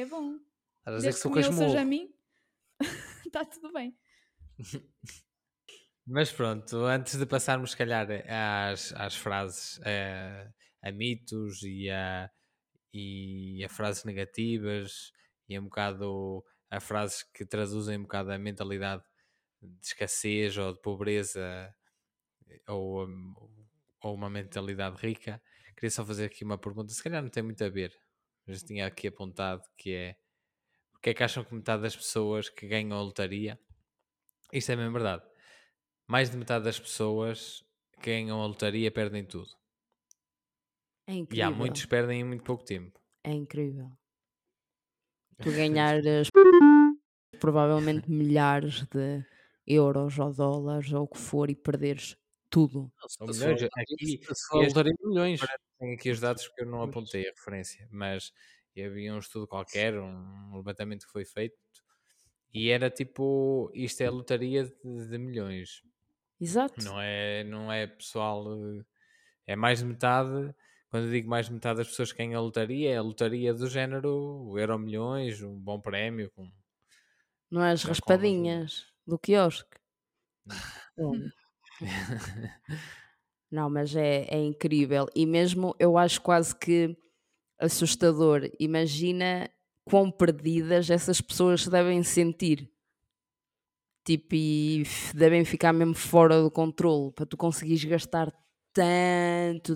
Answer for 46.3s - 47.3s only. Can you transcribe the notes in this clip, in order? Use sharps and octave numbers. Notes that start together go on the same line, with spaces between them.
G4
F#4
F4
D4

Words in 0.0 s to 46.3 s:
é bom. Estás a dizer que Desde que sou me ouças a casmurro. mim, está tudo bem. Mas pronto, antes de passarmos, se calhar, às, às frases, eh, a mitos e a, e a frases negativas e um bocado a frases que traduzem um bocado a mentalidade de escassez ou de pobreza ou, hum, ou uma mentalidade rica, queria só fazer aqui uma pergunta, se calhar não tem muito a ver, mas tinha aqui apontado que é o que é que acham que metade das pessoas que ganham a lotaria, isto é mesmo verdade, mais de metade das pessoas que ganham a lotaria perdem tudo. É incrível. E há muitos que perdem em muito pouco tempo. É incrível. Tu ganhares